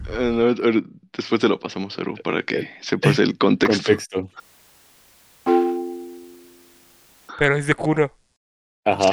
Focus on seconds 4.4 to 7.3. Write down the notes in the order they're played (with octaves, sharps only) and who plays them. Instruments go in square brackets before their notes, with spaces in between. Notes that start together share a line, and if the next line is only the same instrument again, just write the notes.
[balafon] C4 F4 A4 G5